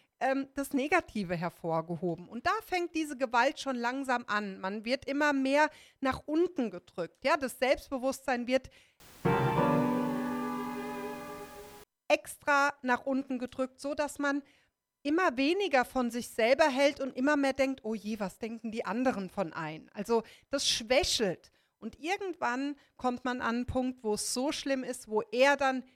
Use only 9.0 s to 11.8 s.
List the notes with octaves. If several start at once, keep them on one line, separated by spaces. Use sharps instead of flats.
C#2 C3 D#3 F#3 F4 G4 A#4 A5
D#3 F3 B3 D4 G#4 B4 C#5